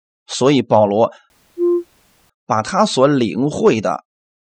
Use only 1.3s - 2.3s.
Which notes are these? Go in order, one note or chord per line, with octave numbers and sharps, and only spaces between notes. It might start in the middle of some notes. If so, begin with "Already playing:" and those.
F4